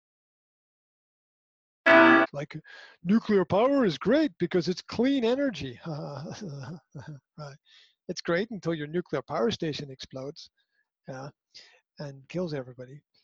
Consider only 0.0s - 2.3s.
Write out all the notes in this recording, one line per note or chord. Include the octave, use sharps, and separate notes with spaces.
C3 B3 C#4 E4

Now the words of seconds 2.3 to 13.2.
Like nuclear power is great because it's clean energy. Right. It's great until your nuclear power station explodes yeah, and kills everybody.